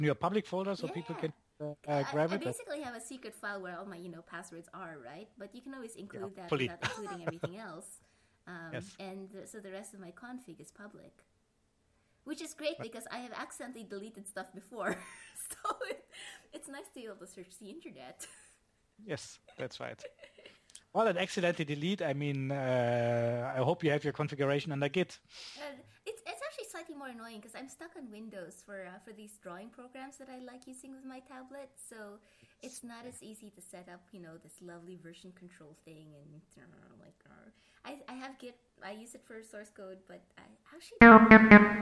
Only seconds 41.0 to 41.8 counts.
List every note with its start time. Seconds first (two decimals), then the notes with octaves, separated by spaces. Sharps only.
41.01 A#3
41.11 A3
41.31 A3
41.51 G#3